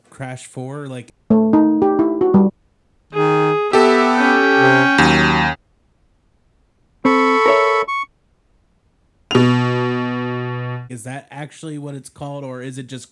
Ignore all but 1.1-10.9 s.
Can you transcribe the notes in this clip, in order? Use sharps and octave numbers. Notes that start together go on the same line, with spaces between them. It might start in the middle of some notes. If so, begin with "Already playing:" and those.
A3
D#4
G4
E4
F#4
G3
D#3 G#4
B3 G4 A4 E5
C#4 G5
C3
D#2 F#3
C4 A4 B5 C#6
A#4 C#5 E5
C#6
B2 F7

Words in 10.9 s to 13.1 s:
is that actually what it's called, or is it just